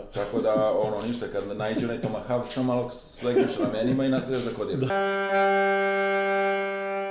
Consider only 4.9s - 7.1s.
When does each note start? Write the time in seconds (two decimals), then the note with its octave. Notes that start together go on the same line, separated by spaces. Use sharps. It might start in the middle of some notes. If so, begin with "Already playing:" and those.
Already playing: G3
5.31 G3